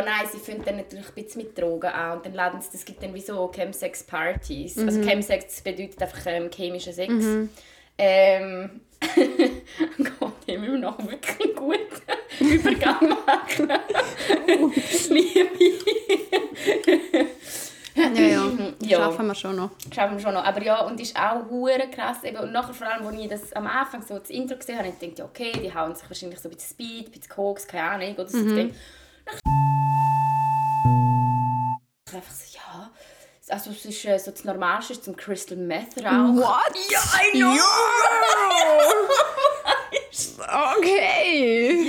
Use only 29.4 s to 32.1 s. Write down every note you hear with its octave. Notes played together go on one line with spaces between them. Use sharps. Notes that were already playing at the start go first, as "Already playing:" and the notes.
C#3 A5
B2